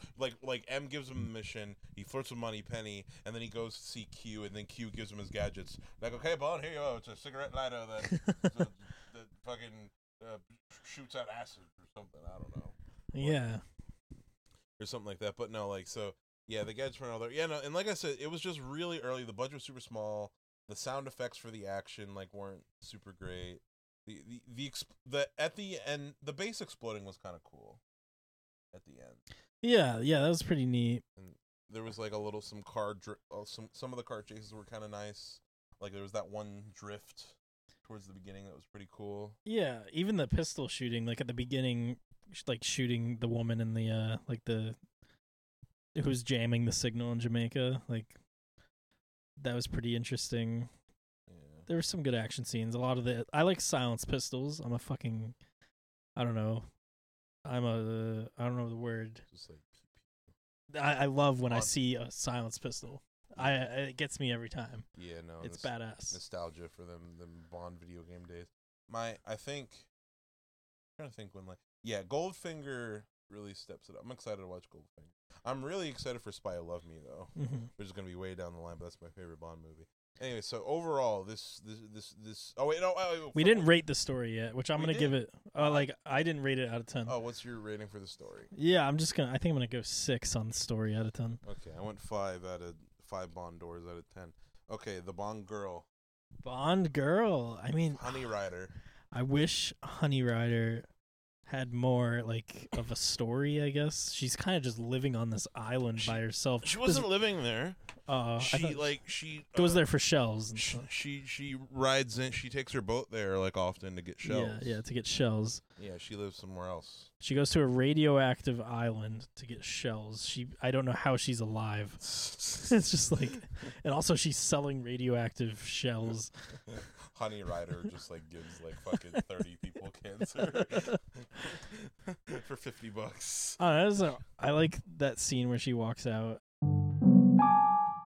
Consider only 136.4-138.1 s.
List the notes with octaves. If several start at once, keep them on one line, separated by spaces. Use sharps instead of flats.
G2 D3
C#3 F#3 G3 B3 C4
G#5 A5 D6